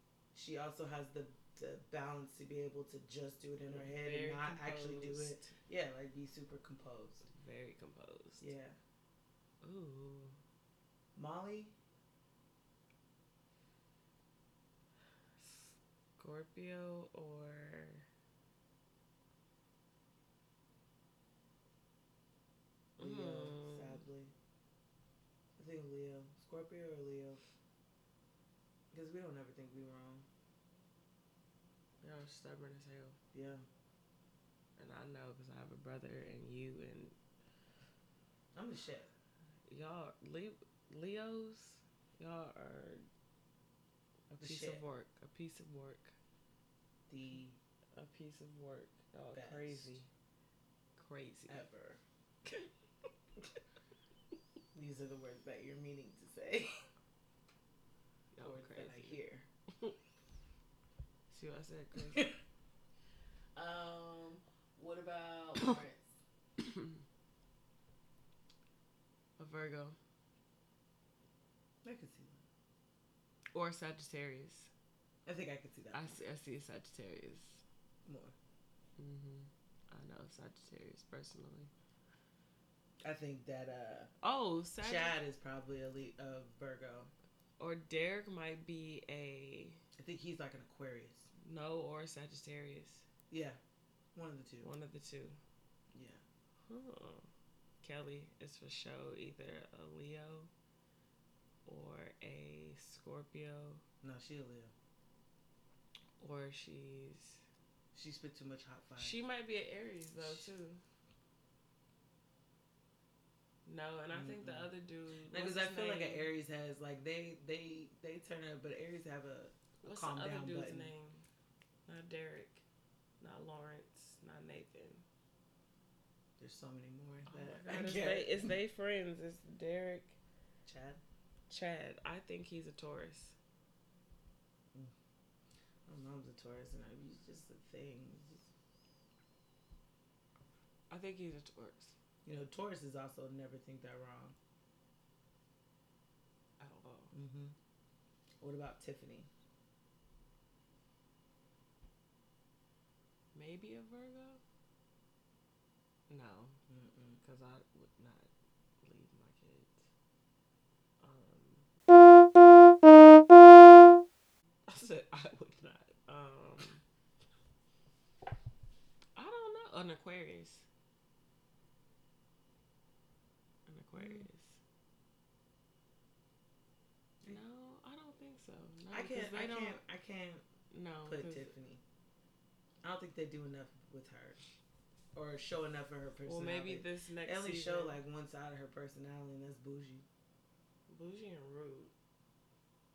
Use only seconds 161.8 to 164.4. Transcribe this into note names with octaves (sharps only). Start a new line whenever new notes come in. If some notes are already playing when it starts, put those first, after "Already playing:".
F4
F4
D#4
F4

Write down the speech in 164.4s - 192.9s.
I said I would not. Um, I don't know. An Aquarius. An Aquarius. No, I don't think so. No, I can't. I can't. I can't No, put Tiffany. I don't think they do enough with her, or show enough of her personality. Well, maybe this next they only season. show like one side of her personality, and that's bougie. bougie and rude.